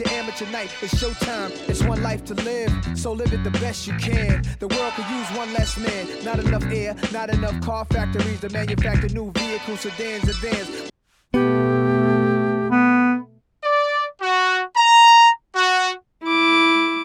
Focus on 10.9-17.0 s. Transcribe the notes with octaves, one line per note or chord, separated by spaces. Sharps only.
B2 A3 B3 G4
B3
D5
F#4
A#5
F#4
E4 D6